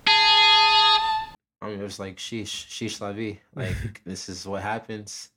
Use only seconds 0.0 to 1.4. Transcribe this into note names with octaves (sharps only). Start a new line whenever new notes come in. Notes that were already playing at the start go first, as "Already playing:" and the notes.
G#4 A5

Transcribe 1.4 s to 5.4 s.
I mean, it was like, sheesh, sheesh la vie. Like, this is what happens.